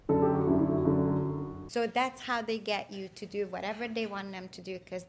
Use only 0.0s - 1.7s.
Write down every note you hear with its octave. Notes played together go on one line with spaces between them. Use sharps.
F#2 D3 A4
G4
F#4
F#2 D3 E4
E4
F#4
F#2 D3 F#4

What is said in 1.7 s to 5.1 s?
So that's how they get you to do whatever they want them to do because